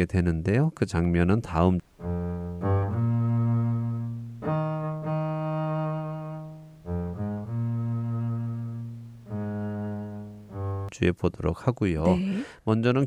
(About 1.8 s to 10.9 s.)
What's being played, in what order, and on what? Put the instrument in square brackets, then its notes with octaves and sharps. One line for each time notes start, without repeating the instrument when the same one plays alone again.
[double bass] F2
G2
A#2
D#3
D#3
F2
G#2
A#2
G#2
G2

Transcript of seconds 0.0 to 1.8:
되는데요. 그 장면은 다음